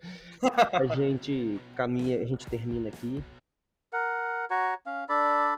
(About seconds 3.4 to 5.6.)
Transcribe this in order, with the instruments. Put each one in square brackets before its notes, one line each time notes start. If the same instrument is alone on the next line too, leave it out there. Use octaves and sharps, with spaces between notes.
[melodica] A#4 F#5
F#4 C#5 F#5 A#5
C#4 F5
D4 A4 D5 B5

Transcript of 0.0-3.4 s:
a gente caminha, a gente termina aqui.